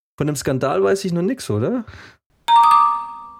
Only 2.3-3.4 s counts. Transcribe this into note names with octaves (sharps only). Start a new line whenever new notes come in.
A#5
D6
D#6
D6